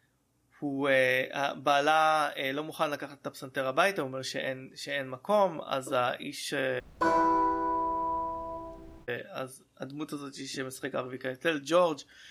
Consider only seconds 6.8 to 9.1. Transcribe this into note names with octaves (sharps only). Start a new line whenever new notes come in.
E3 G3 E4 B4